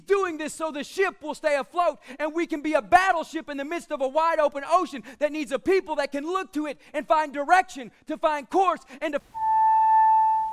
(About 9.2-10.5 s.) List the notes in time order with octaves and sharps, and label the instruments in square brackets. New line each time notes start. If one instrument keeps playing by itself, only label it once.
[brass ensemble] A5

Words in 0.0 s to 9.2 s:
doing this so the ship will stay afloat and we can be a battleship in the midst of a wide open ocean that needs a people that can look to it and find direction, to find course, and to